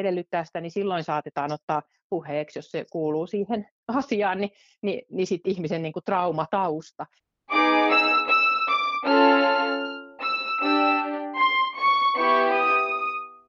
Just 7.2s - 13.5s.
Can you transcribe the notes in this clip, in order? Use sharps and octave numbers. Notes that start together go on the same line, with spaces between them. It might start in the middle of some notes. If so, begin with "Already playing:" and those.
B3 D#4 G#4 D6
E6
E6
D6
C#4 F4 A4 F6
E6
D4 G4 E6
C6
C#6
B3 E4 G4 C#6
D#6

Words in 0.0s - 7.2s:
edellyttää sitä, niin silloin saatetaan ottaa puheeksi, jos se kuuluu siihen asiaan, niin, niin, niin sit ihmisen niin kuin traumatausta,